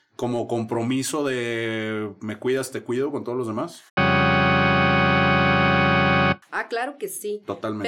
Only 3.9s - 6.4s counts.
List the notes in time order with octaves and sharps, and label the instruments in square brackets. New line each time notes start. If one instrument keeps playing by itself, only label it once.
[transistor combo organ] F2 C#3 G3 C#5 F#5 D#6